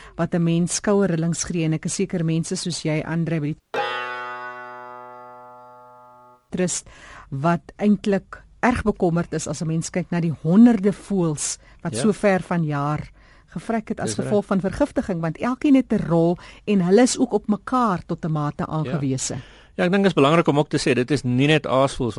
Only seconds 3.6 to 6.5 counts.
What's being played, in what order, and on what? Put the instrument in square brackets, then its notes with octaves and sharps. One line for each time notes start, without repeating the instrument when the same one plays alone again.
[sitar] B2 B3 [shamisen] A#4 C5 G#5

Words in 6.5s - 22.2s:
trust wat eintlik erg bekommerd is as 'n mens kyk na die honderde voëls wat ja. so ver van jaar gevrek het as gevolg van vergiftiging want elkeen het 'n rol en hulle is ook op mekaar tot 'n mate aangewese. Ja. Ja, ek dink dit is belangrik om ook te sê dit is nie net aasvoëls